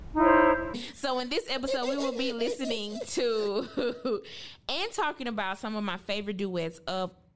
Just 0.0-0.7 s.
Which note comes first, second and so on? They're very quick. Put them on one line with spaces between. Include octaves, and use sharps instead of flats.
D#4 E4 C#5 C5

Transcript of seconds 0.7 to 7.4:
so in this episode, we will be listening to and talking about some of my favorite duets of